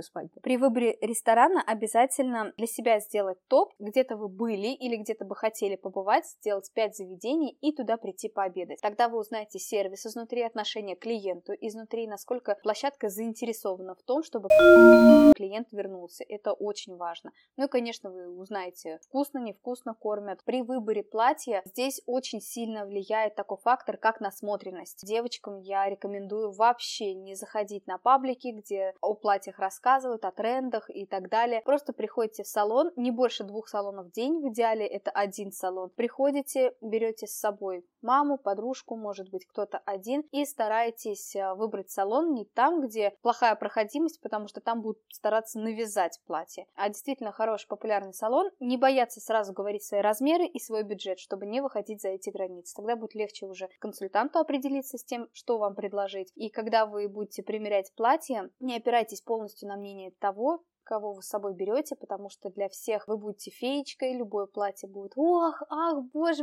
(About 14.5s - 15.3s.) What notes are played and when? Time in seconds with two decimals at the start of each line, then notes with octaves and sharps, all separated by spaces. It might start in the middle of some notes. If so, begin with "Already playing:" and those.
Already playing: D#5
14.59 F4
14.76 A#3
14.93 A#3
15.09 D4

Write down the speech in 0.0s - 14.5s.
свадьбу. При выборе ресторана обязательно для себя сделать топ, где-то вы были или где-то бы хотели побывать, сделать 5 заведений, заведений и туда прийти пообедать. Тогда вы узнаете сервис изнутри, отношения к клиенту изнутри, насколько площадка заинтересована в том, чтобы